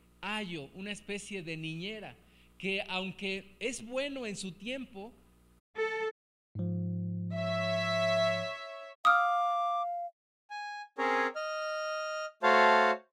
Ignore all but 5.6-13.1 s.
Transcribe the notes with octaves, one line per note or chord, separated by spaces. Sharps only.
A4
G#2 F3
C#5 E5
F5 D6 D#6 F6
G#5
C4 C#4 G#4 A#4 C#5
D#5 F6
A3 F#4 C5 C#5 F5 A5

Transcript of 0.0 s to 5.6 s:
ayo, una especie de niñera, que aunque es bueno en su tiempo,